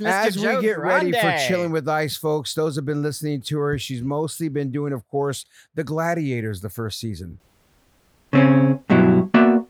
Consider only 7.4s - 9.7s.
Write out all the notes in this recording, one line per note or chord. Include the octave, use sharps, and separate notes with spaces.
C#3 C4 C#4
G2 B2 F#3 E4
A#3 B3 F#4 D5 E5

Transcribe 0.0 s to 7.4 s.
Mr. As Joe we get ready for Chilling with Ice, folks, those have been listening to her. She's mostly been doing, of course, the Gladiators the first season.